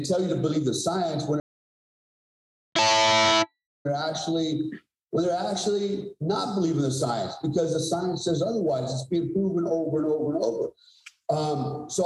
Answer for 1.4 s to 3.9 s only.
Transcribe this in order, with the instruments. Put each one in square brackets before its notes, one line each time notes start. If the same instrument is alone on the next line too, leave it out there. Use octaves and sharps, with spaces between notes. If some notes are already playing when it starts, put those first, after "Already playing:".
[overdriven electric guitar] E4 A5